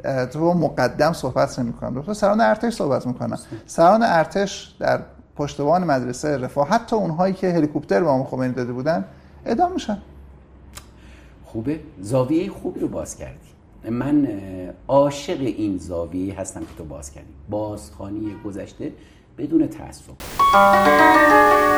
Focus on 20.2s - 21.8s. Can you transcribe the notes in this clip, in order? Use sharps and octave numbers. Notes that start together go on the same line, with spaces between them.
C#6
G3
F#4
D3
D#4
D4
G#4
F#4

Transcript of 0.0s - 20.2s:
تو مقدم صحبت نمی کنم تو سران ارتش صحبت می‌کنم. سران ارتش در پشتوان مدرسه رفاه حتی اونهایی که هلیکوپتر به امام خمینی داده بودن اعدام میشن. خوبه. زاویه خوبی رو باز کردی. من عاشق این زاویه هستم که تو باز کردی. بازخانی گذشته بدون تعصب.